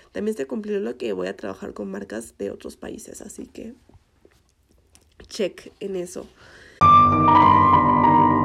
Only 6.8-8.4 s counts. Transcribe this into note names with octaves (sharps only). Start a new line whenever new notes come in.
G1 D6
D#3 D6
A#5
B5
G2 C6
G1 B5
D#3 A#5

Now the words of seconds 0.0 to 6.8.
También se cumplió lo que voy a trabajar con marcas de otros países, así que check en eso.